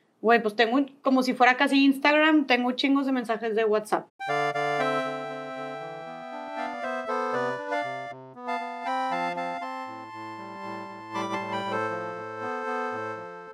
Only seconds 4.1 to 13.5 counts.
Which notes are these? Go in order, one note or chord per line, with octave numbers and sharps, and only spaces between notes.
G5
D3 D5 F5
D3 D5 F5
C4 E5 G5
D3
C4
D3
E3
B3
D4
B3 D5 F5
B3 C5 E5
B3 A4 C5
C3 B4 D5
D4
D5 F5
C3
C3
B3
F5 A5
B3
C4 G5 B5
F3 F5 A5
C4 F5 A5
C4 A5 C6
A2
A2
G3
A2
A2
G3 B5 D6
A5 C6
A2
G5 B5
A2
A4 C5
F3
A2
B3
B3
A2
F3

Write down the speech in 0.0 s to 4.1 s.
güey, pues tengo un- como si fuera casi Instagram, tengo chingos de mensajes de WhatsApp.